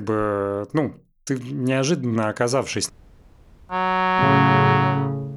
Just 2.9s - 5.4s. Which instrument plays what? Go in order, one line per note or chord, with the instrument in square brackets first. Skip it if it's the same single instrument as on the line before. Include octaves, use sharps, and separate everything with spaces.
[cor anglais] F#3
[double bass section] A2 C#3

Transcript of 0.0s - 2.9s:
бы, ну, ты неожиданно оказавшись